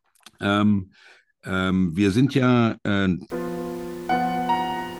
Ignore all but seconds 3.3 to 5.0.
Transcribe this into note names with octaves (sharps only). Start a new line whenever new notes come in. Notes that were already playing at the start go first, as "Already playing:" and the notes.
F3 B3 F4
F3 B3 F4 F#5
A#5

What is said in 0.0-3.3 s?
Ähm, ähm, wir sind ja äh,